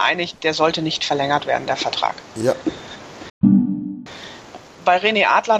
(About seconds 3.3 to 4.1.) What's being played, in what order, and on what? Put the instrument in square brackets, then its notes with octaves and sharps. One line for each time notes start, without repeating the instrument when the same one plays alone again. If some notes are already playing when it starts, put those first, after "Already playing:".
[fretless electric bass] G3 B3 D4